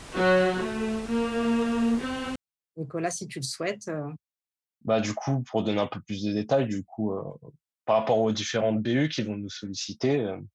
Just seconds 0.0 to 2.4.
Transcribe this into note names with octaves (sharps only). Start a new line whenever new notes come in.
F#3 F#4
A3
A#3
C4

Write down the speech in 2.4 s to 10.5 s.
Nicolas, si tu le souhaites. Bah, du coup, pour donner un peu plus de détails, du coup, par rapport aux différentes BU qui vont nous solliciter.